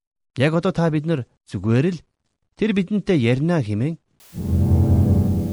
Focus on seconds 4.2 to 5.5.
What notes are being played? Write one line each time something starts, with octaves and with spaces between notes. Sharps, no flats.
F1 E2 G2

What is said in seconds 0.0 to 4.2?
яг одоо та бид нар зүгээр л тэр бидэнтэй ярина хэмээн